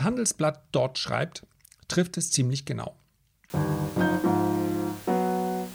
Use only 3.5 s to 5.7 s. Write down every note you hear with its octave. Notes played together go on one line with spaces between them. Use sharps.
G1 D#2
F#1 F3 D#4 G6
G#2 F3
F#3 B3